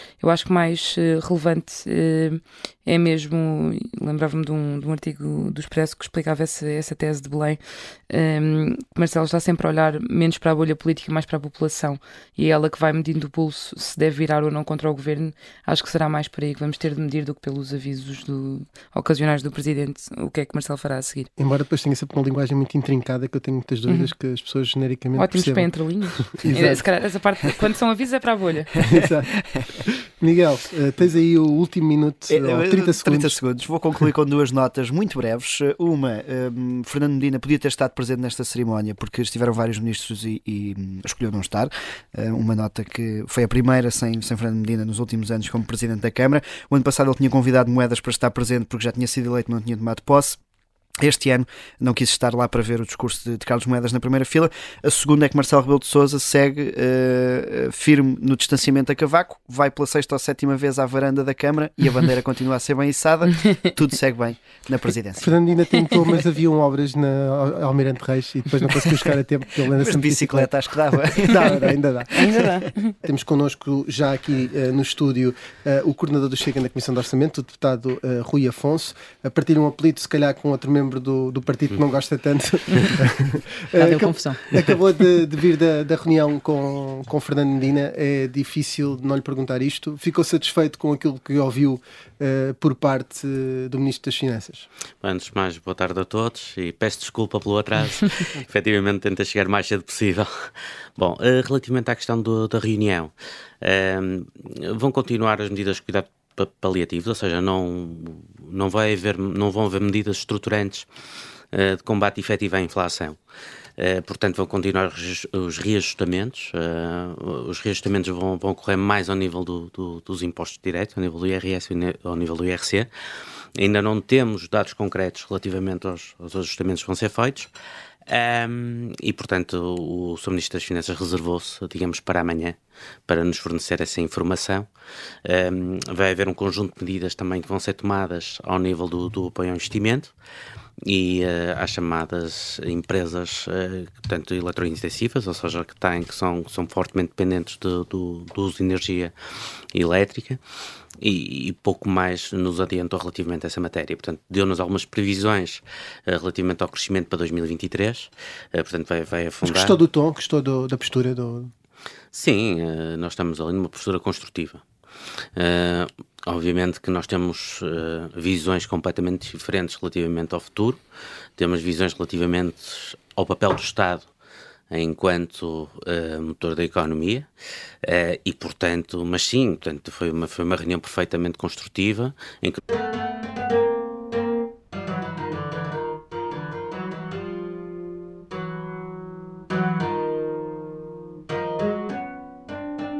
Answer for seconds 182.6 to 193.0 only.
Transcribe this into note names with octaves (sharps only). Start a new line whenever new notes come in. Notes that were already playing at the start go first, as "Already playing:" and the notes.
A#3
A3 B3
A3 B3
C4
B3
A#3 C4
A#3 C4
F3 G3
E3 F#3
E3 F#3
D#3 F3
D3 E3
D3 E3
E3
D#3 F3
D#3 F3
D3 E3
D#3 F3
E3 F#3
E3 F#3
F3 G3
E3 F#3
E3 F#3
D#3 F3
D#3 F3
F#3 G#3
B3 C#4
C4 D4
C4 D4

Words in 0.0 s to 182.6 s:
Eu acho que mais uh, relevante uh, é mesmo, lembrava-me de, um, de um, artigo do Expresso que explicava essa, essa tese de Belém, um, ehm, Marcelo está sempre a olhar menos para a bolha política e mais para a população, e é ela que vai medindo o pulso se deve virar ou não contra o governo. Acho que será mais por aí que vamos ter de medir do que pelos avisos do, ocasionais do Presidente, o que é que Marcelo fará a seguir. Embora depois tenha sempre uma linguagem muito intrincada, que eu tenho muitas dúvidas uhum. que as pessoas genericamente Ótimos percebam. para entre linhas. Se calhar essa parte, quando são avisos é para a bolha. Exato. Miguel, uh, tens aí o último minuto, é, 30 segundos. 30 segundos. Vou concluir com duas notas muito breves. Uma, um, Fernando Medina podia ter estado presente nesta cerimónia porque estiveram vários ministros e, e um, escolheu não estar. Uma nota que foi a primeira sem, sem Fernando Medina nos últimos anos como presidente da Câmara. O ano passado ele tinha convidado Moedas para estar presente porque já tinha sido eleito, não tinha tomado posse. Este ano não quis estar lá para ver o discurso de, de, Carlos Moedas na primeira fila. A segunda é que Marcelo Rebelo de Sousa segue uh, firme no distanciamento a cavaco, vai pela sexta ou sétima vez à varanda da Câmara e a bandeira continua a ser bem içada. Tudo segue bem na presidência. Fernandina tentou, mas haviam obras na Almirante Reis e depois não conseguiu chegar a tempo. Pelo menos de bicicleta, acho que dava. dá, ainda dá. Ainda dá. Temos connosco já aqui uh, no estúdio uh, o coordenador do Chega na Comissão de Orçamento, o deputado Rui Afonso. A partir de um apelido, se calhar com outro membro membro do, do partido que não gosta tanto. deu confusão. Acabou de, de vir da, da, reunião com, com Fernando Medina. É difícil não lhe perguntar isto. Ficou satisfeito com aquilo que ouviu uh, por parte do Ministro das Finanças? Antes de mais, boa tarde a todos e peço desculpa pelo atraso. Efetivamente, tentei chegar mais cedo possível. Bom, uh, relativamente à questão do, da reunião, uh, vão continuar as medidas de cuidado paliativos, ou seja, não, não, vai haver, não vão haver medidas estruturantes uh, de combate efetivo à inflação. Uh, portanto, vão continuar os reajustamentos. Uh, os reajustamentos vão, vão ocorrer mais ao nível do, do, dos impostos diretos, ao nível do IRS e ao nível do IRC. Ainda não temos dados concretos relativamente aos, aos ajustamentos que vão ser feitos. Um, e, portanto, o, Sr. Ministro das Finanças reservou-se, digamos, para amanhã, para nos fornecer essa informação. Um, vai haver um conjunto de medidas também que vão ser tomadas ao nível do, do apoio ao investimento e uh, às chamadas empresas, uh, portanto, eletrointensivas, ou seja, que têm, que são, que são fortemente dependentes de, do, do uso de energia elétrica e, e, pouco mais nos adiantou relativamente a essa matéria. Portanto, deu-nos algumas previsões uh, relativamente ao crescimento para 2023, uh, eh, portanto, vai, vai afundar. Mas gostou do tom, gostou do, da postura? Do... Sim, uh, nós estamos ali numa postura construtiva. Obviamente que nós temos visões completamente diferentes relativamente ao futuro, temos visões relativamente ao papel do Estado enquanto uh, motor da economia uh, e, portanto, mas sim, portanto, foi, uma, foi uma reunião perfeitamente construtiva em que